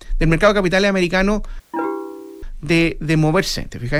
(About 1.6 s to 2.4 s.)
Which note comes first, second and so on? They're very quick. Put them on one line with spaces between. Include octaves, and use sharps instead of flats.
E4 D4 B4 F#4 G4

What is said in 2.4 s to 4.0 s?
de, de moverse, ¿te fijas?